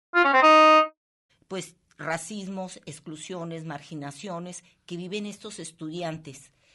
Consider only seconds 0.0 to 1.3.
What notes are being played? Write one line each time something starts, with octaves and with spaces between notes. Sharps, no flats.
F4
C#4
C4
D#4